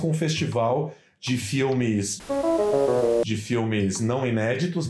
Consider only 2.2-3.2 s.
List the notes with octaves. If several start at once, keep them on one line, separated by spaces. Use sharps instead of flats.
C#4
E4
G#3
C#3
B2
A#2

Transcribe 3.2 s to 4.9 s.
de filmes não inéditos,